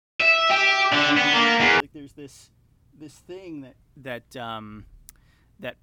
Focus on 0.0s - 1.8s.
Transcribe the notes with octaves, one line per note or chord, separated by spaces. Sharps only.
E5
G4
D3
B3
A#3
E2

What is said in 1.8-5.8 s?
like there's this this thing that that um, that